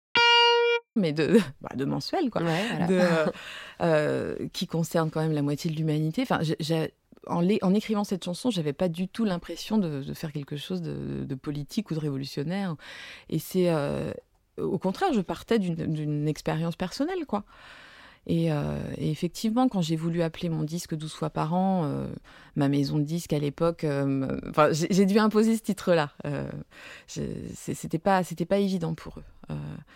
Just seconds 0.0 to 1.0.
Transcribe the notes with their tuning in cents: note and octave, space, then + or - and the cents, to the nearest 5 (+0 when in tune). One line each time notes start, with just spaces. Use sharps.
A#4 +25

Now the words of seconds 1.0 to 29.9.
mais de, bah, de mensuel, quoi. Ouais, voilà. de, euh, qui concerne quand même la moitié de l'humanité. Enfin, en, écrivant cette chanson, j'avais pas du tout l'impression de, faire quelque chose de, politique ou de révolutionnaire. Et c'est, euh, au contraire, je partais d'une- expérience personnelle, quoi. Et, euh, et effectivement, quand j'ai voulu appeler mon disque 12 fois par an, euh, ma maison de disque à l'époque, j'ai dû imposer ce titre-là. C'était pas, c'était pas évident pour eux.